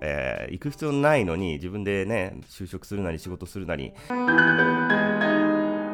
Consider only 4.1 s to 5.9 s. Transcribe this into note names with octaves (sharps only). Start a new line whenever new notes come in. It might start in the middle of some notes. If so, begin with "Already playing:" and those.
Already playing: B3
E3 G6
F#6
G6
B3 G6
G#3 G#6
D#4 G#6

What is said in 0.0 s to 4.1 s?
えー、行く必要ないのに自分でね、就職するなり仕事するなり、